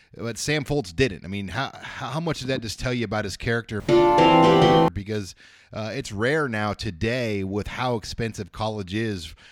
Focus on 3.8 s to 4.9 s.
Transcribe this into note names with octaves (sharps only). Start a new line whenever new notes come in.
D4 F4 A4
E3 C4 F5
B3 C4 G4 B4
E3 A3 F#4 C6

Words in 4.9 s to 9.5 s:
Because uh, it's rare now today with how expensive college is